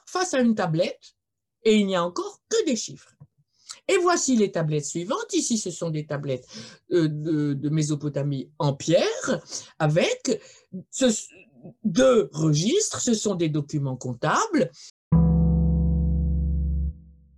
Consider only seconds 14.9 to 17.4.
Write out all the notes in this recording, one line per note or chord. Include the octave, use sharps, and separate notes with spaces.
C#2 E3